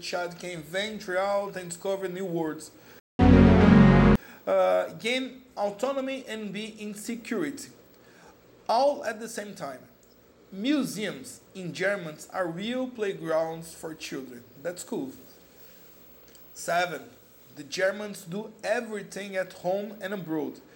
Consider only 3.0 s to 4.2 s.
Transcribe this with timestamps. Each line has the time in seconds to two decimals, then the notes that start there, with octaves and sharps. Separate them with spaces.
3.19 G1 F2 C#3 F#3 B3
3.33 A#3
3.47 A3
3.60 G#3 A#3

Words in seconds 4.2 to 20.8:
uh, gain autonomy and be in security, all at the same time. Museums in Germany are real playgrounds for children. That's cool. Seven. The Germans do everything at home and abroad.